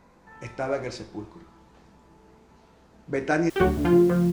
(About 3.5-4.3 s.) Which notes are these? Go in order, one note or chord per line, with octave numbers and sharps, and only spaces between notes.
G4
D2 F#3 F#4
D2
F3 F4
C#3
F3